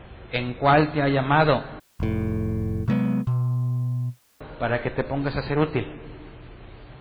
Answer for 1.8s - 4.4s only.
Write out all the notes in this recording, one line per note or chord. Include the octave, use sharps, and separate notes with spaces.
F1 A2
C3 F#3 G#3 B3
B2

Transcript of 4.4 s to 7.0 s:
para que te pongas a ser útil.